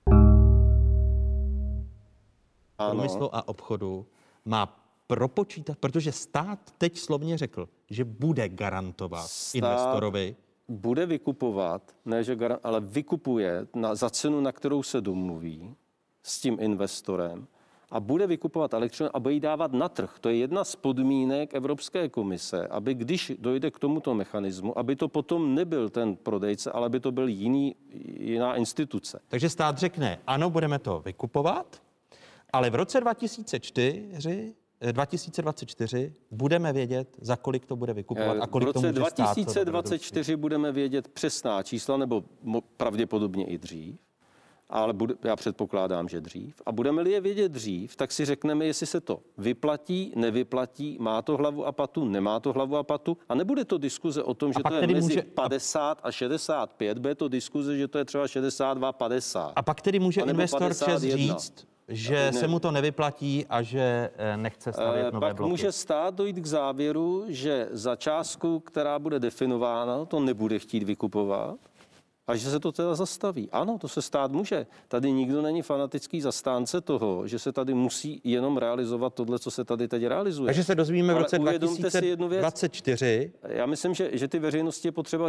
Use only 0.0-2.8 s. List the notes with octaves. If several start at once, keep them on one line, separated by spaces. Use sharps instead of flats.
C2 G#2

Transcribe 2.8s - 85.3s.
Ano. průmyslu a obchodu má propočítat, protože stát teď slovně řekl, že bude garantovat Stát investorovi. bude vykupovat, ne že garan, ale vykupuje na, za cenu, na kterou se domluví s tím investorem a bude vykupovat elektřinu a bude ji dávat na trh. To je jedna z podmínek Evropské komise, aby když dojde k tomuto mechanismu, aby to potom nebyl ten prodejce, ale aby to byl jiný, jiná instituce. Takže stát řekne, ano, budeme to vykupovat, ale v roce 2004, eh, 2024 budeme vědět, za kolik to bude vykupovat a Eh, kolik v to roce může stát. co dobrodružství. 2024 budeme vědět přesná čísla, nebo pravděpodobně i dřív, ale bude, já předpokládám, že dřív. A budeme-li je vědět dřív, tak si řekneme, jestli se to vyplatí, nevyplatí, má to hlavu a patu, nemá to hlavu a patu. A nebude to diskuze o tom, že to je mezi může- 50 a 65, bude to diskuze, že to je třeba 62, 50. A pak tedy může investor 51. říct, že Ne. se mu to nevyplatí a že eh, nechce stavět Eh, nové Pak bloky. může stát dojít k závěru, že za částku, která bude definována, to nebude chtít vykupovat a že se to teda zastaví. Ano, to se stát může. Tady nikdo není fanatický zastánce toho, že se tady musí jenom realizovat tohle, co se tady teď realizuje. Takže se dozvíme v roce uvědomte si jednu věc. 2024. Já myslím, že, že ty veřejnosti je potřeba